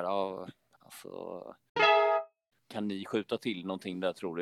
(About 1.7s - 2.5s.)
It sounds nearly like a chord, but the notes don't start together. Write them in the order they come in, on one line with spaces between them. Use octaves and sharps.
A#4 G#4 E5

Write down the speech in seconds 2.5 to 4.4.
kan ni skjuta till någonting där tror du?